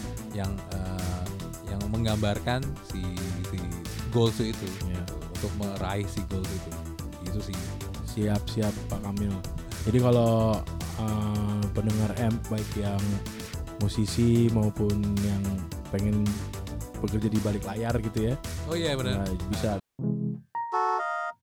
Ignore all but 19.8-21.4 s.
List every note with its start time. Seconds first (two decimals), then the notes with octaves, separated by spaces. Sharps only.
19.99 C3 E3 G#3
20.55 A#5
20.73 F#4 A4
20.99 D#5 F5